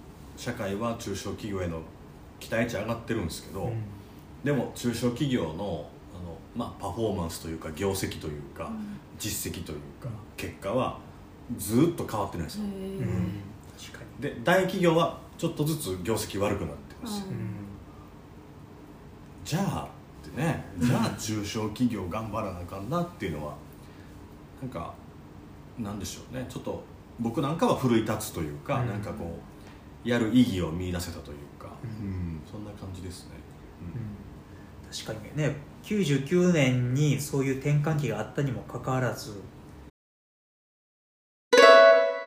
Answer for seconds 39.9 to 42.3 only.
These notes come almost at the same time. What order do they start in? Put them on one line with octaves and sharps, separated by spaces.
B4 C#5 E5